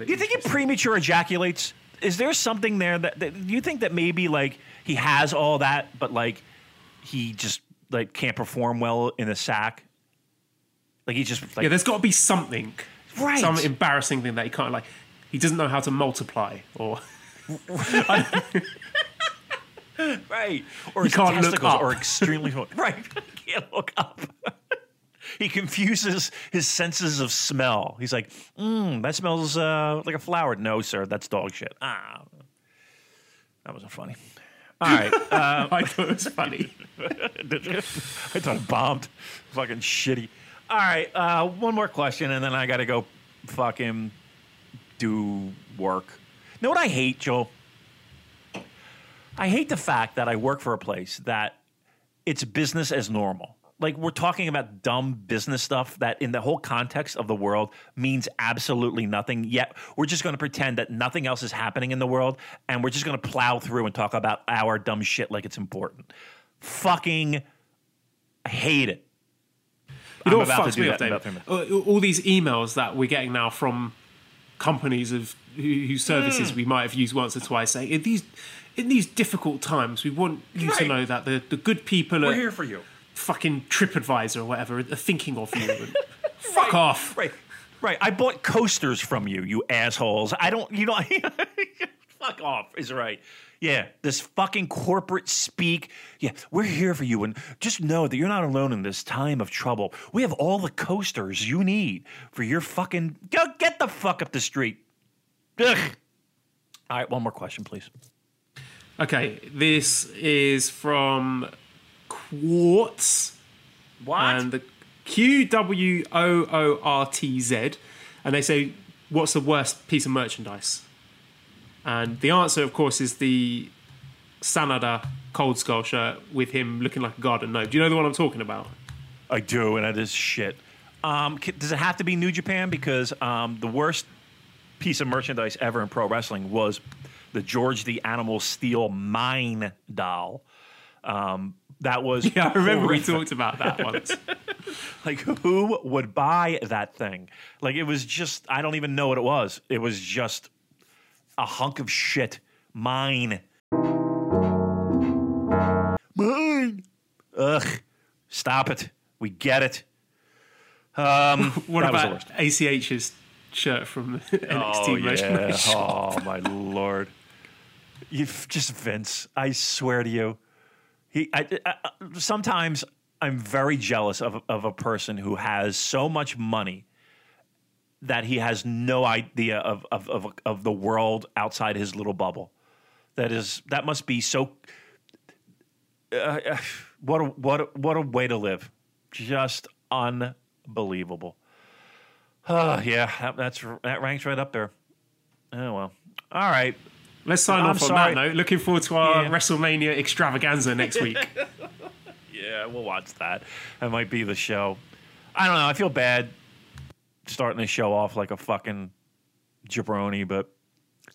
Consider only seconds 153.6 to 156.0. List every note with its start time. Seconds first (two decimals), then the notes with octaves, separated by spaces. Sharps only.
153.72 C3 E3 C4 D#4
154.30 F#2 D#3 F#3 A3
154.89 E2 C3 E3 C4
155.47 F#2 D#3 A3